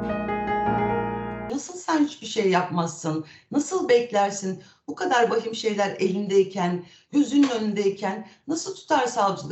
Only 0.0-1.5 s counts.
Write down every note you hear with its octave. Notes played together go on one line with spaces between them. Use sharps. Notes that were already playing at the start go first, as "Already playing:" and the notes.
Already playing: A#1 A#2 G#3
D#5
G#4
G#4
A#1 A#2 G#3 A#4
G#4
A#4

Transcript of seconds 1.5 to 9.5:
nasıl sen hiçbir şey yapmazsın? Nasıl beklersin? Bu kadar vahim şeyler elindeyken, gözünün önündeyken nasıl tutar savcılık?